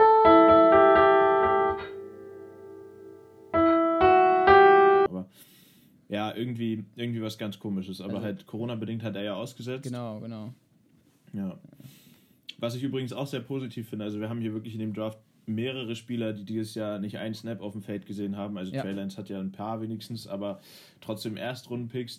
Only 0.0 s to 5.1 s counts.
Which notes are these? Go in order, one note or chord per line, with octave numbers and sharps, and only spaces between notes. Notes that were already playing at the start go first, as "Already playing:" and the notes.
Already playing: A4
E4
E4
G4
G4
G4
E4
F#4
G4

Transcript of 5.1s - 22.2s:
aber ja, irgendwie, irgendwie was ganz komisches. Aber also, halt Corona-bedingt hat er ja ausgesetzt. Genau, genau. Ja. Was ich übrigens auch sehr positiv finde, also wir haben hier wirklich in dem Draft mehrere Spieler, die dieses Jahr nicht einen Snap auf dem Feld gesehen haben. Also ja. Trey Lance hat ja ein paar wenigstens, aber trotzdem Erstrundenpicks,